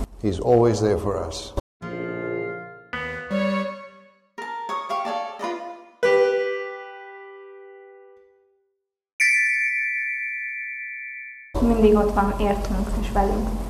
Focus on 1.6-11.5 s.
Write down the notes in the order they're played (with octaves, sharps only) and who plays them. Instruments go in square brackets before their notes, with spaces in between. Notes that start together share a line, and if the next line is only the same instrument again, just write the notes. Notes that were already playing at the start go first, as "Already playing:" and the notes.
[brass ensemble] A#1 A2 C#3 [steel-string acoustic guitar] F3 [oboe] F4
[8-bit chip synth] D#2 [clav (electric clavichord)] B3
[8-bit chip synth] G3 [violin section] C#5 [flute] D5
[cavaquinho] A#4 A5
C#5 C#6 D#6
G4 F5 C#6
A4 C#5 D5 A5
F4 B4 D5 D#5
[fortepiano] G4 B4
[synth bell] A6 B6 C#7 D7